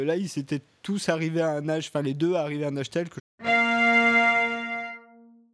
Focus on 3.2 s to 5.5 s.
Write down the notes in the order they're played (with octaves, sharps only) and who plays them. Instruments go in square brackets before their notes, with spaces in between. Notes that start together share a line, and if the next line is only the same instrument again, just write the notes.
[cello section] A#3 F5